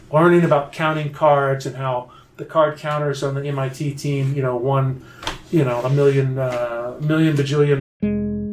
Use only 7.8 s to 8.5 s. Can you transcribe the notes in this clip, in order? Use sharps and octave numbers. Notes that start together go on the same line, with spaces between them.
F1 G#3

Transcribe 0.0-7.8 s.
learning about counting cards and how the card counters on the MIT team, you know, won, you know, a million, uh, million bajillion